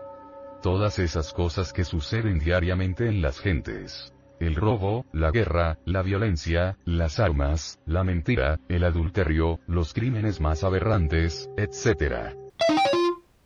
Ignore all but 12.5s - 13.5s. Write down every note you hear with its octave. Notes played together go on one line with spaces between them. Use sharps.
E5
D#4
G5
C#5
F4